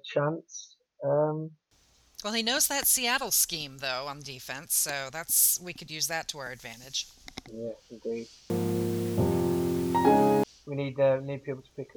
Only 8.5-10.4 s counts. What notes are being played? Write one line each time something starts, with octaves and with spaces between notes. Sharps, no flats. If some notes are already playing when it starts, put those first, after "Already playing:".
Already playing: G#2 F3 A#3
F2 C3 F3
A#5
C#3 G#3 D#4 G#5